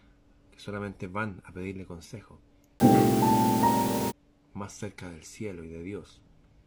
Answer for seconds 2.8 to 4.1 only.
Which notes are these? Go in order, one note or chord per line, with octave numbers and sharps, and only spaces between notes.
C2 A#2 A3 C4 D#4 G5
A5
A#5